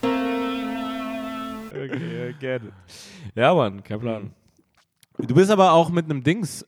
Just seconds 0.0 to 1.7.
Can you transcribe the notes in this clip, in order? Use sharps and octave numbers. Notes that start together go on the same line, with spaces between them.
A3 A#3 C4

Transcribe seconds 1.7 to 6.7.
Okay, get it. Ja, Mann, kein Plan. Du bist aber auch mit einem Dings.